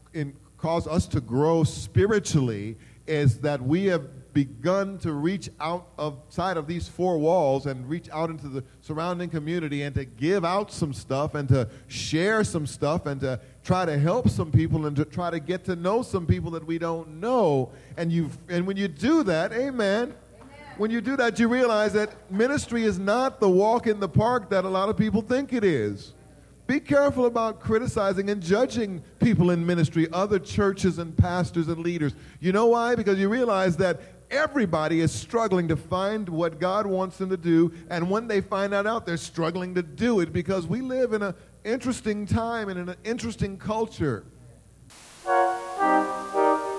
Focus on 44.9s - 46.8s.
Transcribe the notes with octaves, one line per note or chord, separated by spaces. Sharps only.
F4 A#4 C#5 F#5
G3 C4 D#4 G4
D#4 G4 A#4 D5